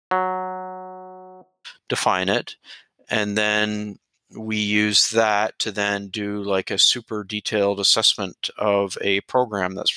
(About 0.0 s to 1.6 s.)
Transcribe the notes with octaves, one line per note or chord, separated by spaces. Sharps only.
F#3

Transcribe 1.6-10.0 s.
define it. And then we use that to then do like a super detailed assessment of a program that's